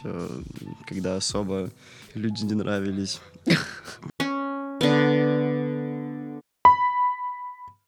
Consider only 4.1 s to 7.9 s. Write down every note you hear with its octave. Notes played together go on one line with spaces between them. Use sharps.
C#4
D3 B3
B5